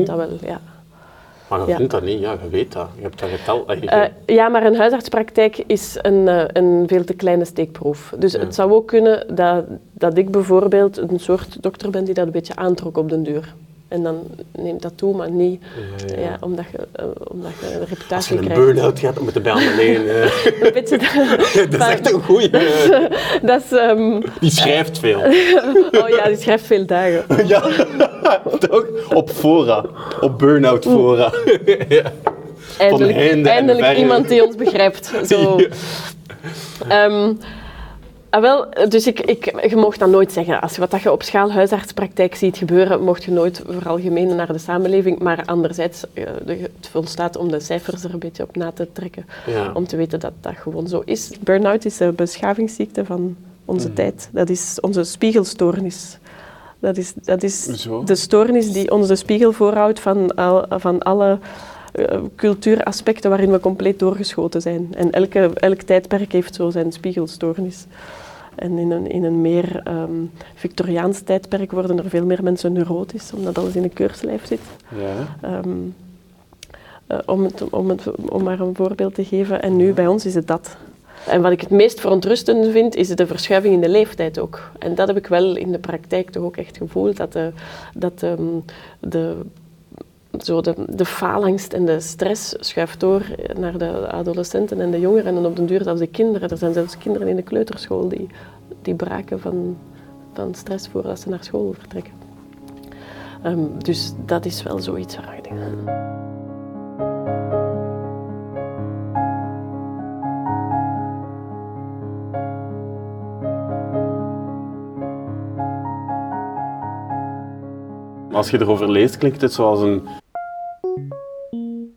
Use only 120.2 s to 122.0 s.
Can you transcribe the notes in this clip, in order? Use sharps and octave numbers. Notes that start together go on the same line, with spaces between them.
F5
F#4
C#3
C#5
A#3